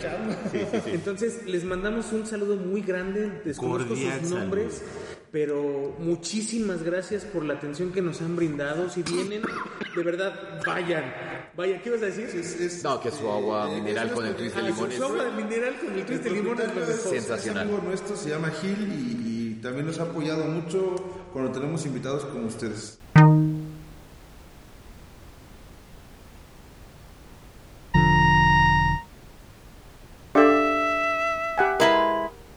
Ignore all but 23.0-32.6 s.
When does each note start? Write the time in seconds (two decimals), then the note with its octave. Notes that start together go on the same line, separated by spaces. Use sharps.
23.16 D#3 D#4
27.94 E1 D3 F3 A#5
30.35 D4 G4 A4 D5 E5 F5
31.58 G4 F#5 G#5
31.80 G#3 E4 A#4 B4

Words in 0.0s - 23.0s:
escuchando. Sí, sí, sí. Entonces les mandamos un saludo muy grande, desconozco sus nombres. Pero muchísimas gracias por la atención que nos han brindado. Si vienen, de verdad, vayan. Vayan, ¿qué ibas a decir? No, que su agua mineral con el twist de Ah, limones. su agua de mineral con el twist de limón es lo mejor. Sensacional. Es amigo nuestro, se llama Gil y, y también nos ha apoyado mucho cuando tenemos invitados como ustedes.